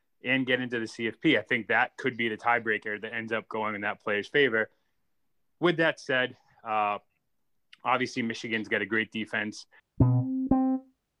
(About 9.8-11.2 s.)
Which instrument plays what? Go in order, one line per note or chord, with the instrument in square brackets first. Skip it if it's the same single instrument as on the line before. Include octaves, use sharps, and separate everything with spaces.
[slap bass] B2 C4
C4